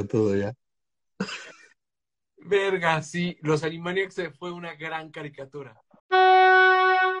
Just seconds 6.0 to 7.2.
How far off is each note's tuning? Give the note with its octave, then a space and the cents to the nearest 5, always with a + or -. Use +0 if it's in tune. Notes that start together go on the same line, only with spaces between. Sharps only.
F#4 +15